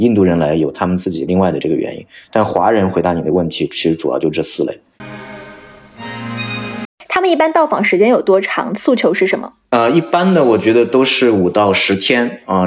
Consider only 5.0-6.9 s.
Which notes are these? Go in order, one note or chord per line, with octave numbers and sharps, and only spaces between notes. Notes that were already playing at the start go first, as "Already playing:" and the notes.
Already playing: C3 G#3 D#4
A#2 G#3 C4 A#5
D#6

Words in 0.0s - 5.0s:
印度人来有他们自己另外的这个原因。但华人回答你的问题，其实主要就这四类。